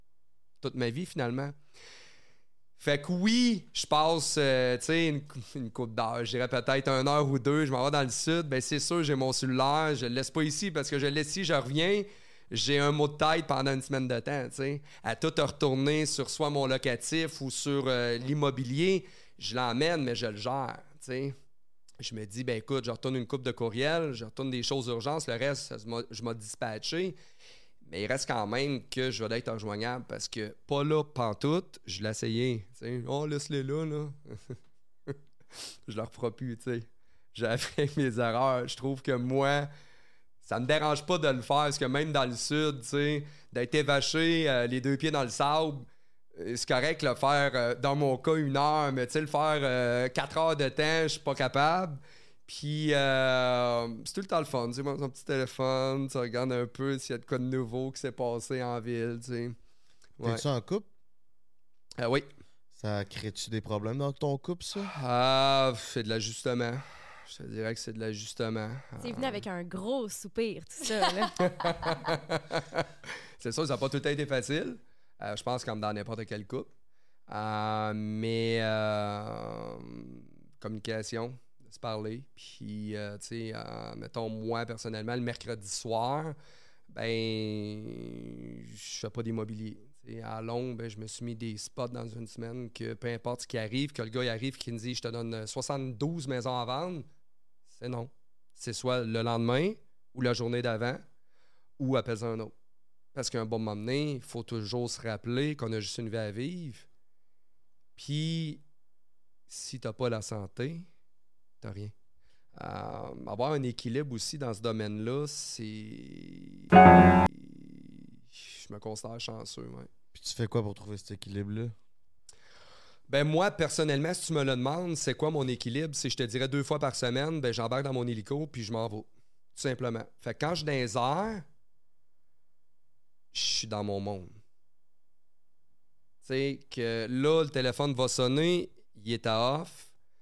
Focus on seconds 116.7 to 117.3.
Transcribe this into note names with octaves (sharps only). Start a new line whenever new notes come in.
F#2 G#4 C#5 F#5
F2
F#2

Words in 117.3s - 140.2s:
Je me considère chanceux, ouais. Puis tu fais quoi pour trouver cet équilibre-là? Ben moi, personnellement, si tu me le demandes, c'est quoi mon équilibre? Si je te dirais deux fois par semaine, ben j'embarque dans mon hélico puis je m'en vais. Tout simplement. Fait que quand je suis dans les airs, je suis dans mon monde. Tu sais, que là, le téléphone va sonner, il est à off,